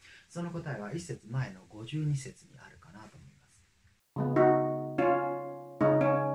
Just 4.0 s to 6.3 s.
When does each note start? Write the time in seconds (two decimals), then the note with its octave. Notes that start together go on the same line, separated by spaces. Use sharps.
4.16 C#3 G#3 B3
4.36 D#4 F#4
4.98 C#4 F4
5.81 C#3 G#3 C#4 D#4
6.01 C#4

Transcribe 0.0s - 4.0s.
その答えは一節前の52節にあるかなと思います。